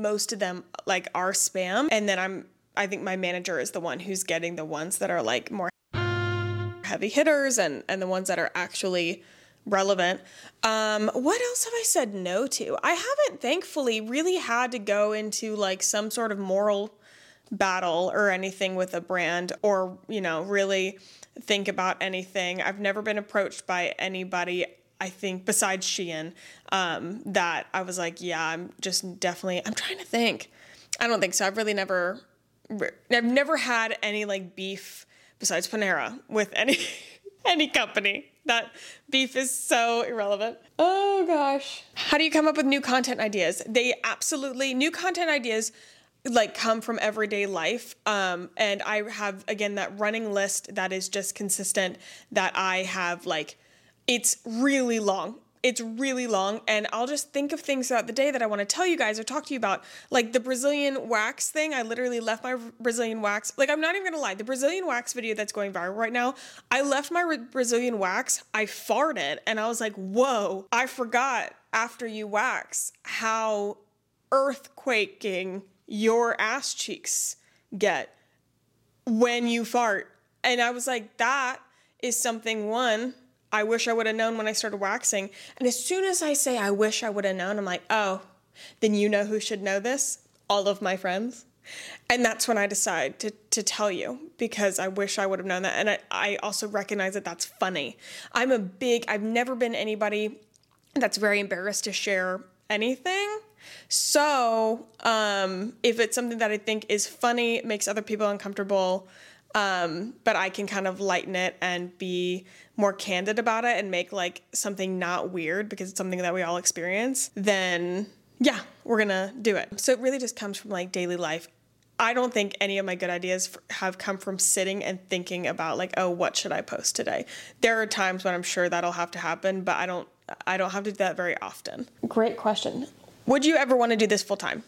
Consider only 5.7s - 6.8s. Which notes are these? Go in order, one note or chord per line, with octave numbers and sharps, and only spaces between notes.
G#2 B2 F4